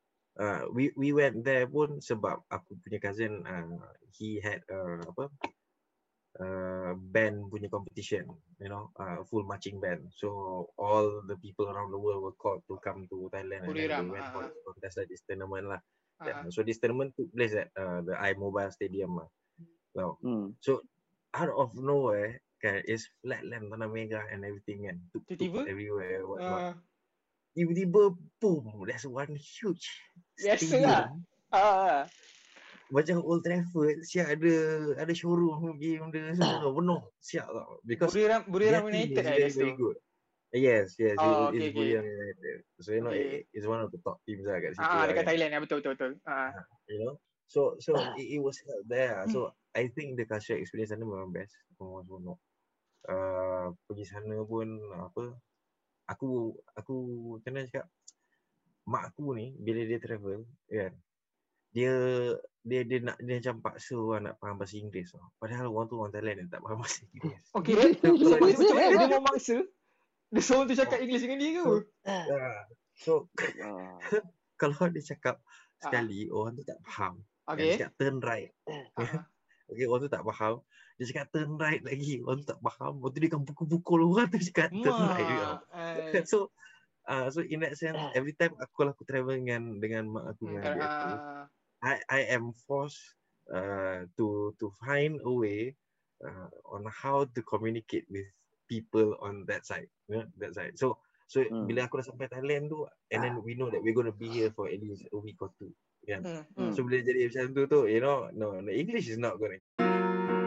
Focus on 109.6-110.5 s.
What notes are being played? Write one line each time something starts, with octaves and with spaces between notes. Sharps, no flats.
F#3 A#3 F4 F5
F#3 A#3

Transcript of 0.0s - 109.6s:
uh, we we went there pun sebab aku punya cousin uh, he had uh, apa uh, band punya competition you know uh, full marching band so all the people around the world were called to come to Thailand and then Buriram, they went for ah. this contest like this tournament lah Ah, yeah. so this tournament took place at uh, the iMobile Stadium lah well Hmm. out of nowhere kan it's flat land tanah mega and everything kan tuk Tiba-tiba? everywhere what not ah. tiba-tiba boom there's one huge stadium lah. Ah. macam Old Trafford siap ada ada showroom game dia semua penuh siap tau because Buriram Buriram United lah very, very tu. good yes yes Oh, it, okay, it's okay. Buriram United so you know Okay. it, it's one of the top teams lah kat situ Ah, lah, dekat kan. Thailand ya betul betul betul. Ah. you know so so it, it was held there lah. so I think the cultural experience sana memang best memang seronok uh, pergi sana pun apa aku aku macam mana cakap mak aku ni bila dia travel kan dia dia dia nak dia macam paksa orang nak faham bahasa Inggeris tau. Padahal orang tu orang Thailand yang tak faham bahasa Inggeris. Okay. dia mau maksa? Dia suruh tu cakap English dengan dia ke? Ah, so Ah. kalau dia cakap sekali orang tu tak faham. Dia Okay. cakap turn right. Ah. Okay, orang tu tak faham. Dia cakap turn right lagi. Orang tu tak faham. Lepas tu dia akan pukul-pukul orang tu cakap turn right. Ah. so uh, so in that sense every time aku aku travel dengan dengan mak aku Hmm, dengan adik aku ah. I I am forced uh, to to find a way uh, on how to communicate with people on that side you know, that side so so Hmm. bila aku dah sampai Thailand tu and then we know that we're going to be here for at least a week or two kan Hmm, Hmm. hmm. so bila jadi macam tu tu you know no, no English is not going to